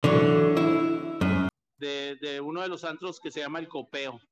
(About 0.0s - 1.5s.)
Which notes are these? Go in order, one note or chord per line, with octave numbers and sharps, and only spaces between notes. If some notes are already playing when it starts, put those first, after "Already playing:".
D3 E3 F#3
E4
F#2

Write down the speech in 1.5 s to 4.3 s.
de, de uno de los antros que se llama El Copeo.